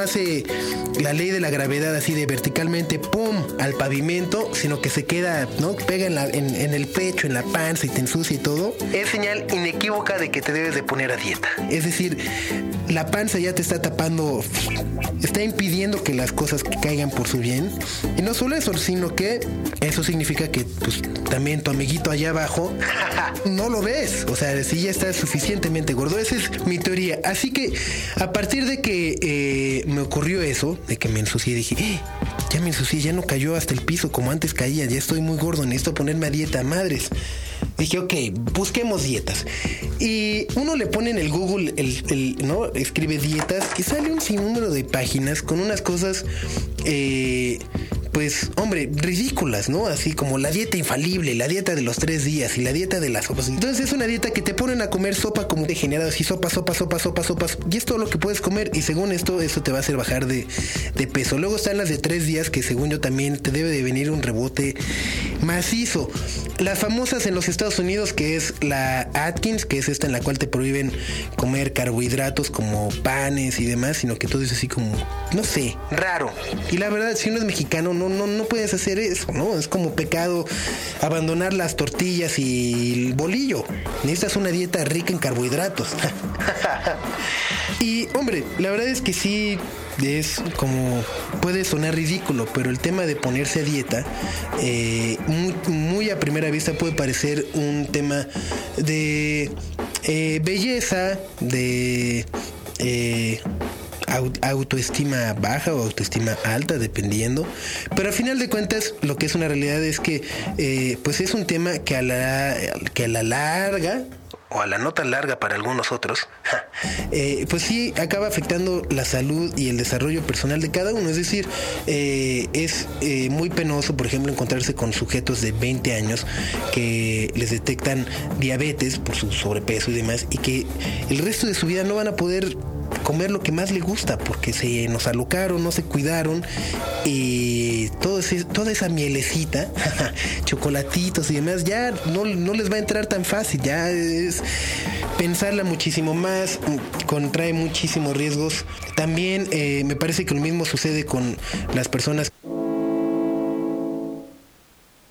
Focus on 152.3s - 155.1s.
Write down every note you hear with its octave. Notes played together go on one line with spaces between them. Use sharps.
D#3 E3 A3 C4 C#4 E4